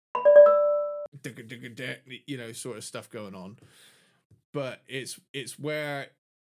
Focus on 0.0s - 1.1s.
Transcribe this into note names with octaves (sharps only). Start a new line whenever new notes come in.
B5
D5
D5
E6